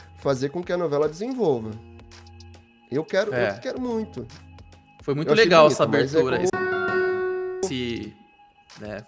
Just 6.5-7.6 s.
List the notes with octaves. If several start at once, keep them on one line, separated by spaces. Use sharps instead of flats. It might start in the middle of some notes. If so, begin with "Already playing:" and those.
F#4
F5
F#4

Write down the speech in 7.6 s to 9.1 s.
esse né?